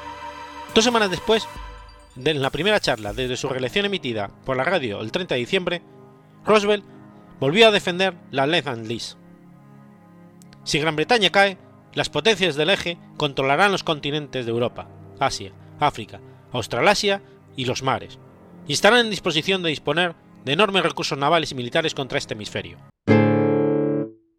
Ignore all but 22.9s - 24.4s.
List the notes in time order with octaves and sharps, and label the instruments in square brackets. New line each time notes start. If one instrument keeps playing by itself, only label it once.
[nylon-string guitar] A2 D3 G#4 C5 A5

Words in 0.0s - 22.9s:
Dos semanas después, en la primera charla desde su reelección emitida por la radio el 30 de diciembre, Roosevelt volvió a defender la Lend and Lease. Si Gran Bretaña cae, las potencias del eje controlarán los continentes de Europa, Asia, África, Australasia y los mares, y estarán en disposición de disponer de enormes recursos navales y militares contra este hemisferio,